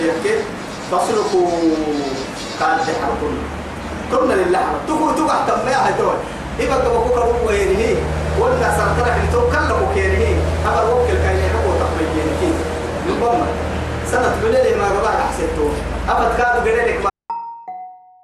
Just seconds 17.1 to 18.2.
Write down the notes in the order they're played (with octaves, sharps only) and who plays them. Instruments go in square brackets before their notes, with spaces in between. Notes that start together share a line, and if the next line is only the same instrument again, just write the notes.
[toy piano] A#5
F#5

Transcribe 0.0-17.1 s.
يكي فسلكوا قال حرقون كنا لله تقول ما هاي دول إبقى بقوك روك وينهي. ولا سرطرك لتو كلك وكينهي أما الوكل كأن يحبو تقبيني كي نبما سنة بليلي ما قبعك أحسدتو أبد كادو بليلك ما